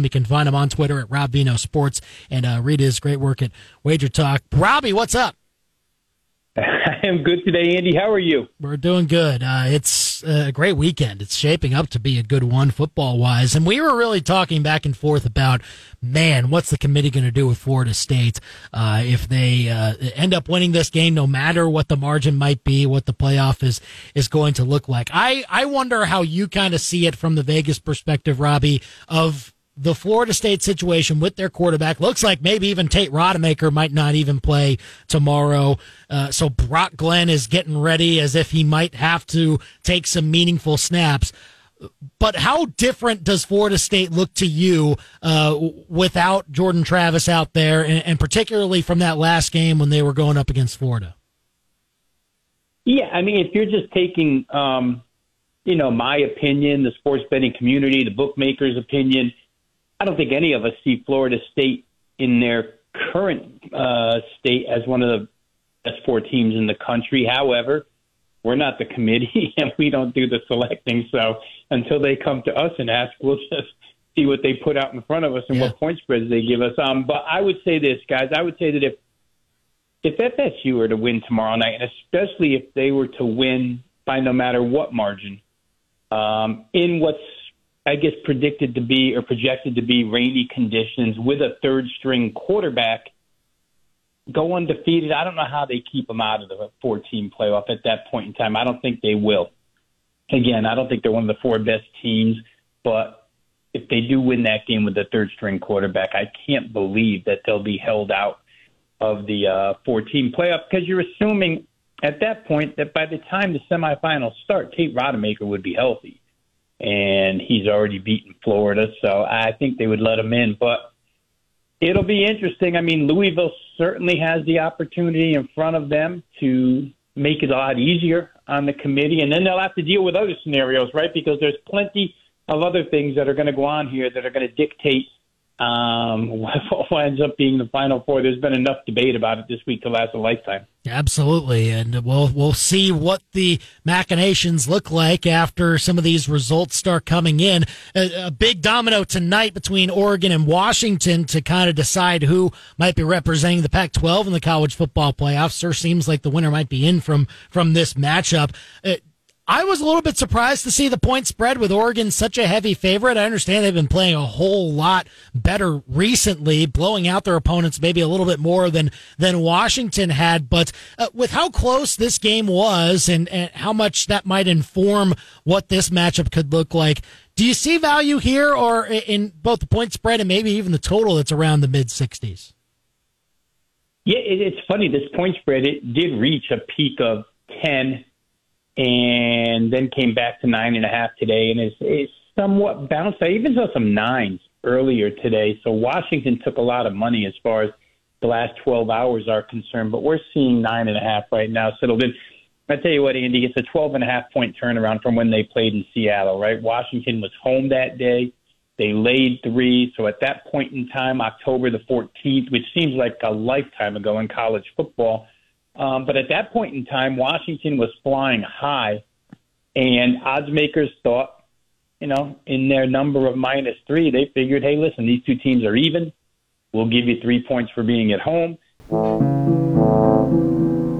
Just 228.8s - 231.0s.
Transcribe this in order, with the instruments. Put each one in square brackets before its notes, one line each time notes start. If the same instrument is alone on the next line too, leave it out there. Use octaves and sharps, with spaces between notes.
[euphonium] A2 [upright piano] E3
[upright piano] C#3
E3
[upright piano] E2 [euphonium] A2
[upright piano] C4
E3
E3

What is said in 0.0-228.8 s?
You can find him on Twitter at Rob Veno Sports and uh, read his great work at Wager Talk. Robbie, what's up? I am good today, Andy. How are you? We're doing good. Uh, it's a great weekend. It's shaping up to be a good one football wise. And we were really talking back and forth about, man, what's the committee going to do with Florida State uh, if they uh, end up winning this game, no matter what the margin might be, what the playoff is is going to look like. I I wonder how you kind of see it from the Vegas perspective, Robbie, of the Florida State situation with their quarterback looks like maybe even Tate Rodemaker might not even play tomorrow. Uh, so Brock Glenn is getting ready as if he might have to take some meaningful snaps. But how different does Florida State look to you uh, without Jordan Travis out there, and, and particularly from that last game when they were going up against Florida? Yeah, I mean, if you're just taking, um, you know, my opinion, the sports betting community, the bookmakers' opinion, I don't think any of us see Florida State in their current uh, state as one of the best four teams in the country. However, we're not the committee and we don't do the selecting. So until they come to us and ask, we'll just see what they put out in front of us and yeah. what point spreads they give us. Um, but I would say this, guys. I would say that if if FSU were to win tomorrow night, and especially if they were to win by no matter what margin, um, in what's I guess, predicted to be or projected to be rainy conditions with a third string quarterback go undefeated. I don't know how they keep them out of the 14 playoff at that point in time. I don't think they will. Again, I don't think they're one of the four best teams, but if they do win that game with the third string quarterback, I can't believe that they'll be held out of the uh, 14 playoff because you're assuming at that point that by the time the semifinals start, Tate Rodemaker would be healthy and he's already beaten Florida, so I think they would let him in. But it'll be interesting. I mean, Louisville certainly has the opportunity in front of them to make it a lot easier on the committee, and then they'll have to deal with other scenarios, right? Because there's plenty of other things that are going to go on here that are going to dictate um, what ends up being the final four. There's been enough debate about it this week to last a lifetime. Absolutely, and we'll we'll see what the machinations look like after some of these results start coming in. A, a, big domino tonight between Oregon and Washington to kind of decide who might be representing the Pac-12 in the college football playoffs. Sure, seems like the winner might be in from from this matchup. Uh, I was a little bit surprised to see the point spread with Oregon such a heavy favorite. I understand they've been playing a whole lot better recently, blowing out their opponents maybe a little bit more than than Washington had. But uh, with how close this game was and, and how much that might inform what this matchup could look like, do you see value here or in both the point spread and maybe even the total that's around the mid 60s? Yeah, it's funny. This point spread it did reach a peak of ten and then came back to nine and a half today, and is is somewhat bounced. I even saw some nines earlier today. So Washington took a lot of money as far as the last 12 hours are concerned, but we're seeing nine and a half right now settled in. I tell you what, Andy, it's a 12 and a half point turnaround from when they played in Seattle, right? Washington was home that day. They laid three. So at that point in time, October the 14th, which seems like a lifetime ago in college football, um, but at that point in time, Washington was flying high, and odds makers thought, you know, in their number of minus three, they figured, hey, listen, these two teams are even. We'll give you three points for being at home,